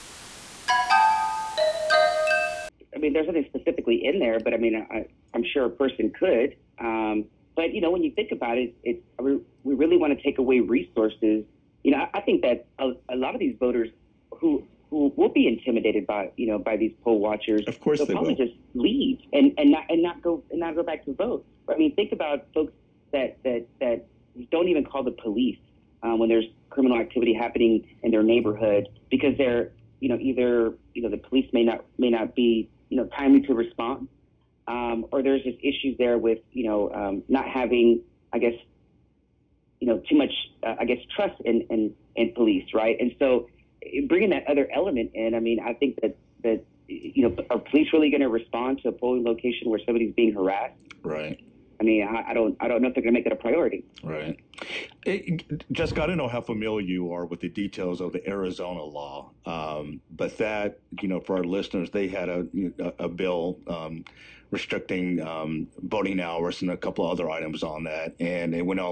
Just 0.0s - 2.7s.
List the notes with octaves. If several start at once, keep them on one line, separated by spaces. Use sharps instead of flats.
F#5 B5 G#6
G5 A5 D#6 G6
D#5 E5
D#5 F5 D#6 G6
G6 E7